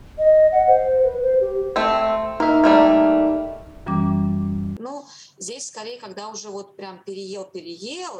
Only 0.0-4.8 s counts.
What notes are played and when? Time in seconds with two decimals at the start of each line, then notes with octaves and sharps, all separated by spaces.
0.18 D#5
0.52 F#5
0.67 C5
1.04 B4
1.22 C5
1.40 G4
1.76 A3 C4
2.40 A#3 D#4 E5
2.64 G3 A3 A#3
3.86 F#2 E3 G3 C#4 D6